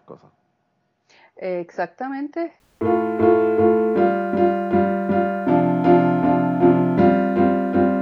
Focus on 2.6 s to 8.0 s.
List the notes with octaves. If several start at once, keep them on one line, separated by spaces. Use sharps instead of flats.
A2 A3 F4
A2 A3 F4
A2 A3 F4
G3 F4
G3 F4
G3 F4
G3 F4
C3 F3 D4 F4
C3 F3 D4 F4
C3 F3 D4 F4
C3 F3 D4 F4
G3 C4 F4
G3 C4 F4
G3 C4 F4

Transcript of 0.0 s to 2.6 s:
cosas. Exactamente.